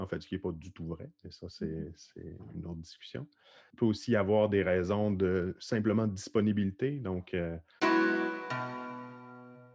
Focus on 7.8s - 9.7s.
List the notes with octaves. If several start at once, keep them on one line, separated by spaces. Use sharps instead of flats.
F#3 G#3 B3 E4 F#4
B2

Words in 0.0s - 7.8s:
fait, ce qui n'est pas du tout vrai. Et ça, c'est mmh une autre discussion. Il peut aussi y avoir des raisons de simplement disponibilité. Donc, euh,